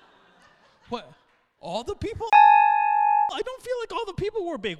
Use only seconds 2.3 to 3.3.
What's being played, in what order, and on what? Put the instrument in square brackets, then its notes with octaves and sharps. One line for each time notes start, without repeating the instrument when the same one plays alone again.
[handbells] G#5 A5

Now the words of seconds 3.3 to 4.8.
I don't feel like all the people were big.